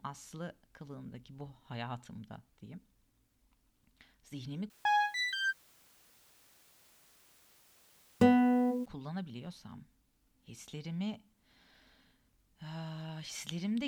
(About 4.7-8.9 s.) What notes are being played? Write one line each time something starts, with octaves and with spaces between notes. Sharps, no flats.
G#5
B6
G6
B3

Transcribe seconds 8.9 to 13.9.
kullanabiliyorsam, hislerimi hislerimde